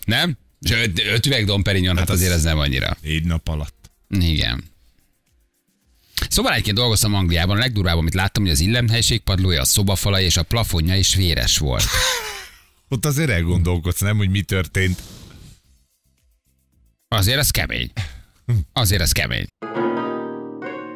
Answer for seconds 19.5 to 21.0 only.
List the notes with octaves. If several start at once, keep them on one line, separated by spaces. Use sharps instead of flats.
A2 G#4
A#2 D#3 B3 C#4
D#4 G4
F#4 C5 C#5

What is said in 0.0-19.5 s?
Nem? És öt, öt üveg Dom Perignon, hát az- azért ez nem annyira. Négy nap alatt. Igen. Szóval egyébként dolgoztam Angliában, a legdurvább, amit láttam, hogy az illemhelység padlója, a szobafalai és a plafonja is véres volt. Ott azért elgondolkodsz, nem, hogy mi történt. Azért ez kemény. Azért ez kemény.